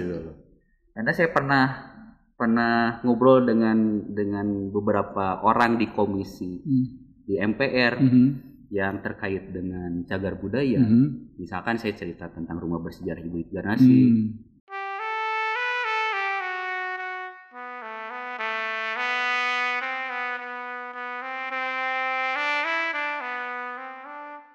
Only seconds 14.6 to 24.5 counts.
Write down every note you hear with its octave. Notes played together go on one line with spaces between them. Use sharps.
G4
A4
B4
A4
G4
F#4
F#4
B3
A3
B3
A3
B3
C4
B3
B3
B3
C4
C4
D4
E4
D4
B3
C4
D4